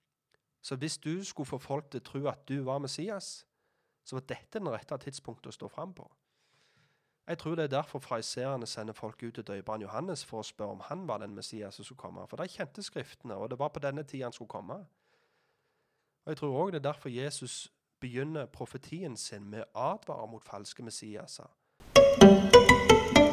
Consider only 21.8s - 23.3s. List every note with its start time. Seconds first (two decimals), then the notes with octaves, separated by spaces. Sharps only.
21.96 C#5
22.21 G3
22.54 B4
22.69 B5
22.90 A4
23.16 D4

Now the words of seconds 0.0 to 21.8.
Så hvis du skulle få folk til å tro at du var Messias, så var dette den rette tidspunktet å stå fram på. Jeg tror det er derfor fariseerne sender folk ut til døperen Johannes for å spørre om han var den Messias som skulle komme. For de kjente Skriftene, og det var på denne tida han skulle komme. Og Jeg tror òg det er derfor Jesus begynner profetien sin med å advare mot falske Messiaser.